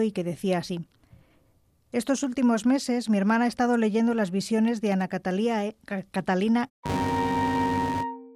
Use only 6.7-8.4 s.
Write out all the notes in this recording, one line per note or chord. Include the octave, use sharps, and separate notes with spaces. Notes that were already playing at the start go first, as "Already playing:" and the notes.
G1 F#2 C4 A#4 A#5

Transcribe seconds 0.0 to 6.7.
y que decía así. Estos últimos meses mi hermana ha estado leyendo las visiones de Ana e, Catalina